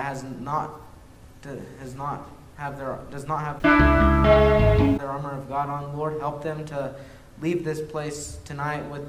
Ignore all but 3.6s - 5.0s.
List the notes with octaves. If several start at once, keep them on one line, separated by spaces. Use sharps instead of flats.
D4 E4
C#2
C#2
G#3
G#1
G2 C4 C#4